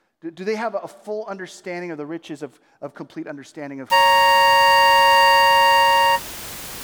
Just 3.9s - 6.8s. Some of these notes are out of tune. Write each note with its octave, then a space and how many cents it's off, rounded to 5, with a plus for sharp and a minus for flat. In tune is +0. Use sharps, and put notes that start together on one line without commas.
C#5 -5 A#5 +0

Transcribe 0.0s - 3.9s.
Do, do they have a full understanding of the riches of, of complete understanding of